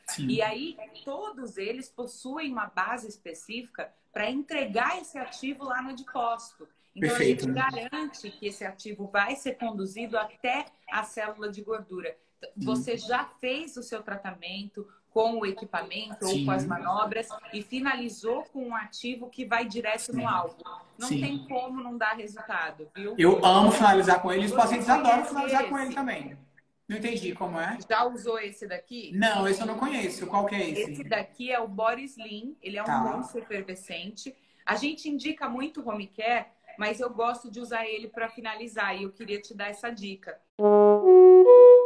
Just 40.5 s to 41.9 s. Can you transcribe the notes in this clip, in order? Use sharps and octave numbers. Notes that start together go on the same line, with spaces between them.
G#3
F#4
B4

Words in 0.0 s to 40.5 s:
Sim. E aí, todos eles possuem uma base específica para entregar esse ativo lá no depósito. Então, Perfeito. a gente garante que esse ativo vai ser conduzido até a célula de gordura. Você já fez o seu tratamento, com o equipamento Sim. ou com as manobras e finalizou com um ativo que vai direto Sim. no alvo. Não Sim. tem como não dar resultado, viu? Eu amo finalizar com ele, os pacientes adoram finalizar esse. com ele também. Não entendi como é. Já usou esse daqui? Não, esse eu não conheço. Qual que é esse? Esse daqui é o Boris Lean, ele é um tá. bronze efervescente. A gente indica muito home care, mas eu gosto de usar ele para finalizar e eu queria te dar essa dica.